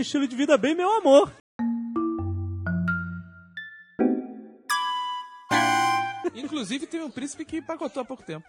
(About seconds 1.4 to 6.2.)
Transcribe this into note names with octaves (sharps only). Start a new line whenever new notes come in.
A#3
E4
F#2
F3
F6
A6
A3 B3 C4 D#4 F#4 G4
B5 D6 G#6
A#2 D4 E4 F#5 G5 C6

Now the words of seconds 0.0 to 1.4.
estilo de vida bem meu amor.